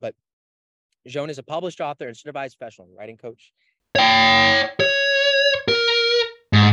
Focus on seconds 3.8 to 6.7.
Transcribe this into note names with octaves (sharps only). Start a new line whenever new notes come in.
C#5 G5
C#5
A#4
G#2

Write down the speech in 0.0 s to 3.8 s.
But Joan is a published author and certified professional writing coach.